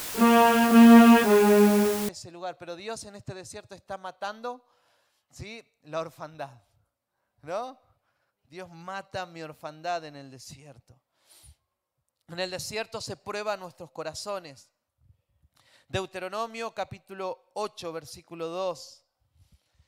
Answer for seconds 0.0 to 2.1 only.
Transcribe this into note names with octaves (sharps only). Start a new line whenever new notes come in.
A#3
A#3
G#3